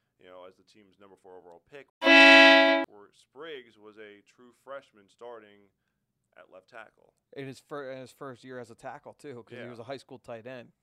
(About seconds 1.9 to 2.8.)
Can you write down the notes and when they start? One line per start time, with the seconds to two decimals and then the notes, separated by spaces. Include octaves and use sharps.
2.04 C#4 E4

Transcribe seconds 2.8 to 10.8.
Where Spriggs was a true freshman starting at left tackle. in his first in his first year as a tackle too, because Yeah. he was a high school tight end.